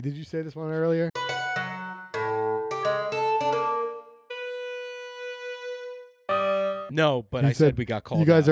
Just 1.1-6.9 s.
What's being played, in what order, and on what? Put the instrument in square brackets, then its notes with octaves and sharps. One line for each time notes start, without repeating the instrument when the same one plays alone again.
[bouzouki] B4
F#5
F#3
A2
G4
G#3
A4
D4
A#3
[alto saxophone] B4
[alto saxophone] G3 [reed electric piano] D5 D#6